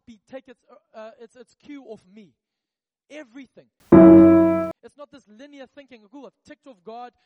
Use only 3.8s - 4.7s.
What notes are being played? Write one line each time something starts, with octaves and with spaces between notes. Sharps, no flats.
F#2 E4